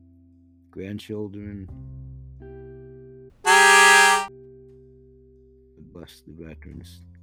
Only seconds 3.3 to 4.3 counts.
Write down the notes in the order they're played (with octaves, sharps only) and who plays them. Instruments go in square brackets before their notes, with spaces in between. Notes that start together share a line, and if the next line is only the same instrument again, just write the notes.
[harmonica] G3 G4 A#5 [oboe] G#4